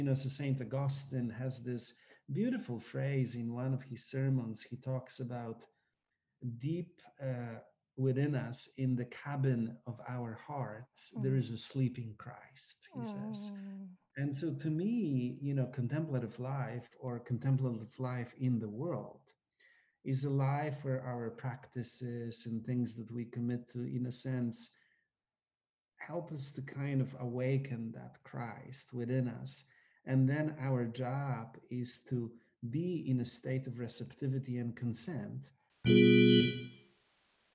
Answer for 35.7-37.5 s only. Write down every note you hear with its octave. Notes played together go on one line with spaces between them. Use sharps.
B2 G3 B3 F4 G#4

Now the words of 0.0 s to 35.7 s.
You know, so St. Augustine has this beautiful phrase in one of his sermons. He talks about deep uh, within us, in the cabin of our hearts, mm. there is a sleeping Christ, he mm. says. And so to me, you know, contemplative life or contemplative life in the world is a life where our practices and things that we commit to, in a sense, help us to kind of awaken that Christ within us. And then our job is to be in a state of receptivity and consent